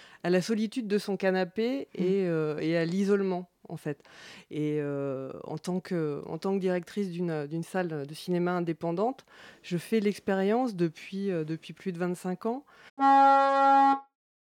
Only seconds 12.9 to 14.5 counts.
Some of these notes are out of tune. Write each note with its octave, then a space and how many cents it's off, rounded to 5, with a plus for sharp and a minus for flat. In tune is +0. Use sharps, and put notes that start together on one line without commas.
C#4 -20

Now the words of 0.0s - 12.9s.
à la solitude de son canapé et mmh. à l'isolement en fait. Et euh, en, tant que, en tant que directrice d'une salle de cinéma indépendante, je fais l'expérience depuis, euh, depuis plus de 25 ans